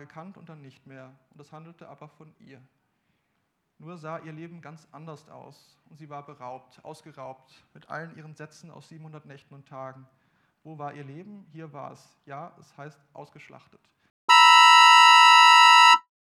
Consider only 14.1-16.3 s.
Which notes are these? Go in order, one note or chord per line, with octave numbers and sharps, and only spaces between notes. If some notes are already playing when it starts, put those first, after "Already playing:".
A#5 B5 E6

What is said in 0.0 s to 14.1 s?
gekannt und dann nicht mehr. Und es handelte aber von ihr. Nur sah ihr Leben ganz anders aus und sie war beraubt, ausgeraubt, mit allen ihren Sätzen aus 700 Nächten und Tagen. Wo war ihr Leben? Hier war es. Ja, es heißt ausgeschlachtet.